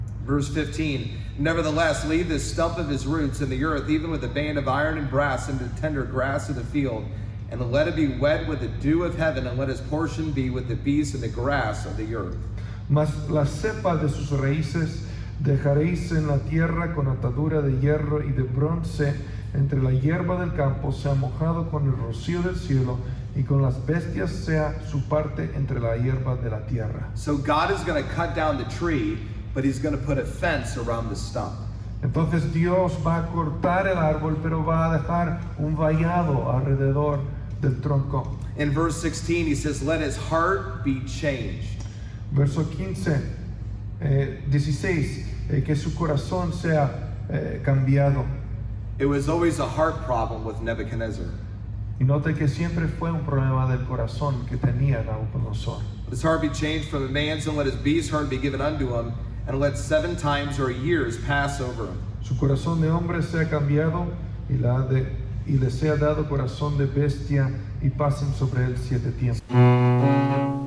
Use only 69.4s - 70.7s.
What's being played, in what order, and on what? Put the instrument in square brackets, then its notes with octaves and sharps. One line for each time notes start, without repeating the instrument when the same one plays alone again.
[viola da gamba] B2
C#3